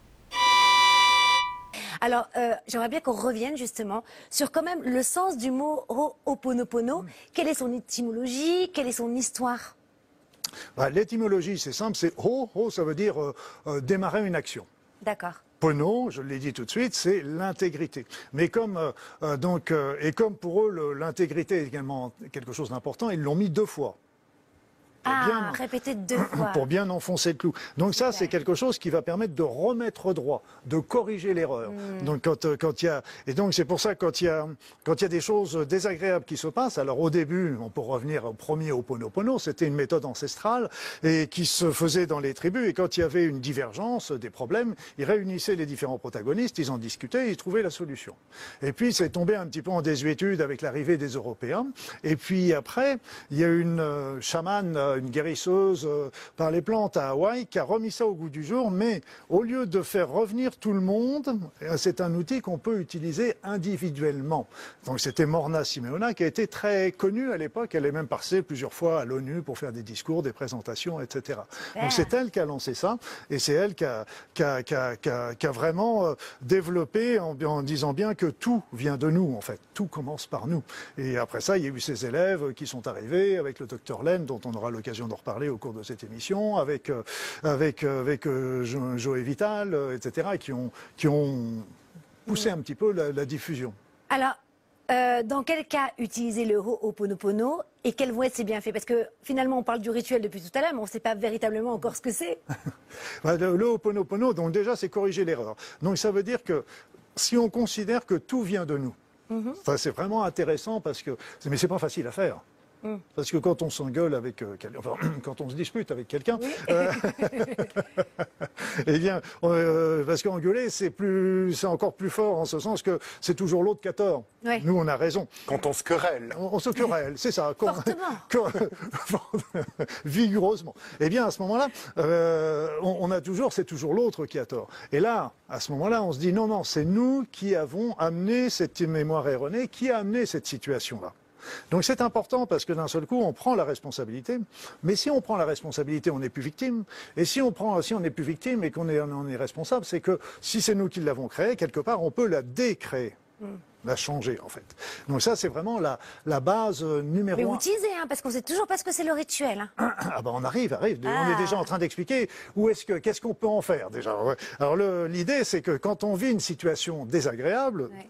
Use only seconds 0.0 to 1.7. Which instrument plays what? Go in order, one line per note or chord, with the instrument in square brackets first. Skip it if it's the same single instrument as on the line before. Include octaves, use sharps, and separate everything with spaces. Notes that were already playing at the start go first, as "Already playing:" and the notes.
[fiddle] B5 D6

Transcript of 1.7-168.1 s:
Alors, euh, j'aimerais bien qu'on revienne justement sur quand même le sens du mot Ho'oponopono. Quelle est son étymologie? Quelle est son histoire? L'étymologie, c'est simple, c'est ho, ho, ça veut dire euh, euh, démarrer une action. D'accord. Pono, je l'ai dit tout de suite, c'est l'intégrité. Mais comme euh, donc euh, et comme pour eux l'intégrité est également quelque chose d'important, ils l'ont mis deux fois. Pour Ah, bien- répétez deux fois. pour bien enfoncer le clou. Donc ça, c'est quelque chose qui va permettre de remettre droit, de corriger l'erreur. Hmm. Donc quand euh, quand il y a et donc c'est pour ça que quand il y a quand il y a des choses désagréables qui se passent. Alors au début, on peut revenir au premier au Ponopono, c'était une méthode ancestrale et qui se faisait dans les tribus. Et quand il y avait une divergence, des problèmes, ils réunissaient les différents protagonistes, ils en discutaient, ils trouvaient la solution. Et puis c'est tombé un petit peu en désuétude avec l'arrivée des Européens. Et puis après, il y a une euh, chamane, euh, une guérisseuse euh, par les plantes à Hawaï qui a remis ça au goût du jour. Mais au lieu de faire revenir tout le monde, euh, c'est un outil qu'on peut utiliser individuellement. Donc c'était Morna Simeona qui a été très connue à l'époque. Elle est même passée plusieurs fois à l'ONU pour faire des discours, des présentations, etc. Donc c'est elle qui a lancé ça et c'est elle qui a, qui a- qui a- qui a- qui a vraiment développé en, en disant bien que tout vient de nous en fait. Tout commence par nous. Et après ça, il y a eu ces élèves qui sont arrivés avec le docteur Len, dont on aura l'occasion d'en reparler au cours de cette émission, avec euh, avec euh, avec euh, Jo- Joël Vital, etc. qui ont qui ont poussé un petit peu la, la diffusion. Alors, euh, dans quel cas utiliser le Ho'oponopono et quels vont être ses bienfaits Parce que finalement, on parle du rituel depuis tout à l'heure, mais on ne sait pas véritablement encore ce que c'est. Bah, Le, le Ho'oponopono, donc déjà, c'est corriger l'erreur. Donc ça veut dire que si on considère que tout vient de nous, ça, c'est vraiment intéressant parce que, mais c'est pas facile à faire. Parce que quand on s'engueule avec euh, enfin, quand on se dispute avec quelqu'un, euh, eh bien, euh, parce qu'engueuler, c'est plus, c'est encore plus fort en ce sens que c'est toujours l'autre qui a tort. Ouais. Nous, on a raison. Quand on se querelle. On, on se querelle, c'est ça. Quand- quand- vigoureusement. Eh bien, à ce moment-là, euh, on, on a toujours, c'est toujours l'autre qui a tort. Et là, à ce moment-là, on se dit non, non, c'est nous qui avons amené cette mémoire erronée, qui a amené cette situation-là. Donc c'est important parce que d'un seul coup, on prend la responsabilité. Mais si on prend la responsabilité, on n'est plus victime. Et si on prend, si on n'est plus victime et qu'on est, on en est responsable, c'est que si c'est nous qui l'avons créée, quelque part, on peut la décréer. La changer, en fait. Donc ça, c'est vraiment la, la base euh, numéro Mais un. vous teasez, hein, parce qu'on sait toujours pas ce que c'est le rituel. hein. Ah ben on arrive, arrive. On Ah. est déjà en train d'expliquer où est-ce que qu'est-ce qu'on peut en faire déjà. Alors l'idée c'est que quand on vit une situation désagréable, Ouais.